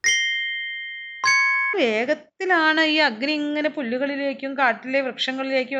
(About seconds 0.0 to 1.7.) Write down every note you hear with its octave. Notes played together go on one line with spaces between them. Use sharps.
A#6 C7 G7
C6 G#6 C#7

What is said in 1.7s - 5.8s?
വേഗത്തിലാണ് ഈ അഗ്നി ഇങ്ങനെ പുല്ലുകളിലേക്കും കാട്ടിലെ വൃക്ഷങ്ങളിലേക്കും